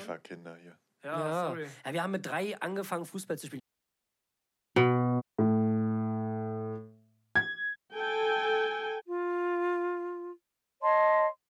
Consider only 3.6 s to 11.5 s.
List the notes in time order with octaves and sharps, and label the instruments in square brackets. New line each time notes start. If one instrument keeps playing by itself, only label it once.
[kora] B2
[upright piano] A2
G#6
[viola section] A4 G5 G#5
[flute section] F4
C#5 D#5 A5 C6